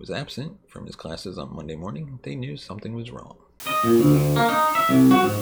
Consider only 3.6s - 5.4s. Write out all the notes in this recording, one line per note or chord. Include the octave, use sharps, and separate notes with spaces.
D#5
A#2
D2
D2
A#3
D#4
E5
C2
F#4
G#2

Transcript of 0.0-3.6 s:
was absent from his classes on Monday morning, they knew something was wrong.